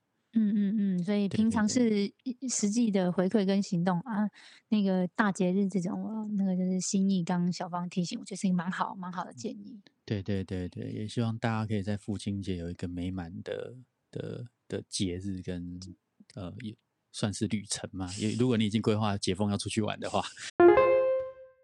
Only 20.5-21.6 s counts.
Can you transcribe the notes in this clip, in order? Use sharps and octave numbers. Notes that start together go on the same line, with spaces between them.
F4
G#4
C5